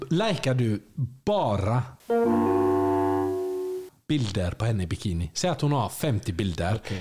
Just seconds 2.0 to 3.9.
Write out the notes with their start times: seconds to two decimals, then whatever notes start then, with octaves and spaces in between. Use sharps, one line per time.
2.10 A#3 A#4
2.25 G2 A#3 F4
2.46 F#4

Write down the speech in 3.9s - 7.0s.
bilder på henne i bikini. Säg att hon har 50 bilder.